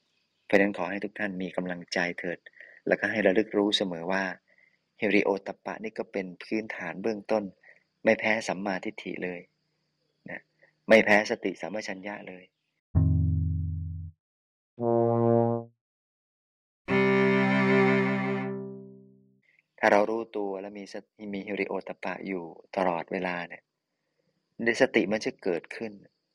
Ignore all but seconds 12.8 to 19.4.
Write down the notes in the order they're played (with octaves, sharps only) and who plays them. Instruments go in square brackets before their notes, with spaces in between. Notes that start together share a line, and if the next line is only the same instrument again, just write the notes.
[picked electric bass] F2 A2 D#3 C4
[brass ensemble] A#2
[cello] C3 G3